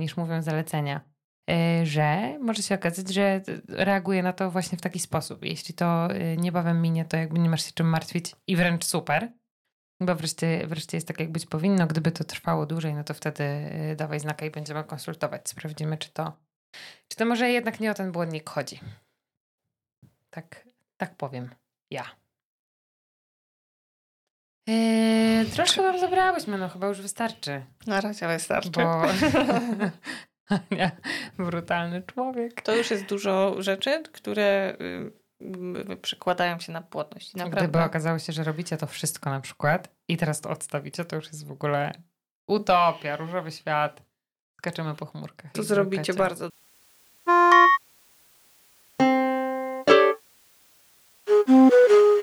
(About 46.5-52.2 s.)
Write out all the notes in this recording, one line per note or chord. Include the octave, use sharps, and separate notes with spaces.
F4
C#6 A#6
C4
G4 A4 C#5 D5
G#4
C4
B4
G#4